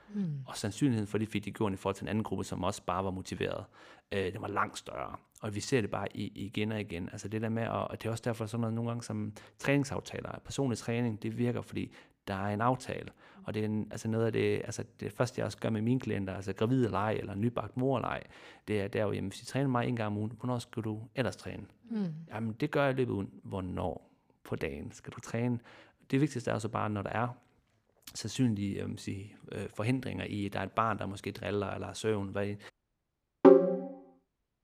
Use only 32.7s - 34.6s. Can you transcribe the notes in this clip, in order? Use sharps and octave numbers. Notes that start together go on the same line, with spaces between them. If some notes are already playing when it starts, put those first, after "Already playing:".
F3 F#3 C4 C#4 G4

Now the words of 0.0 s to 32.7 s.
Mm. Og sandsynligheden for, at de fik det gjort i forhold til en anden gruppe, som også bare var motiveret, øh, det var langt større. Og vi ser det bare igen og igen. Altså det der med, og det er også derfor sådan noget nogle gange som træningsaftaler. Personlig træning, det virker, fordi der er en aftale. Og det er en, altså noget af det, altså det første, jeg også gør med mine klienter, altså gravide leg eller nybagt morleg, det er, det er jo, jamen, hvis I træner mig en gang om ugen, hvornår skal du ellers træne? Mm. Jamen, det gør jeg i løbet af ugen. Hvornår på dagen skal du træne? Det vigtigste er så bare, når der er sandsynlige øh, jeg sige, øh, forhindringer i, at der er et barn, der måske driller eller har søvn, hvad,